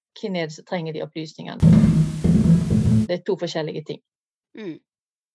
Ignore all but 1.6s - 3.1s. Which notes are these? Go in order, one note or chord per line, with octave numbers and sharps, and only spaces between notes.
D#3
E3
D#3
E3
D#3
E3
F#2
G#2
A2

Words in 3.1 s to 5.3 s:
Det er to forskjellige ting. Mm.